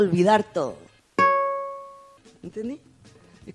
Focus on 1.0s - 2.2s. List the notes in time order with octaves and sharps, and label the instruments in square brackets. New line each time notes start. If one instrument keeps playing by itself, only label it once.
[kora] C#5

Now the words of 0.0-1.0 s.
olvidar todo.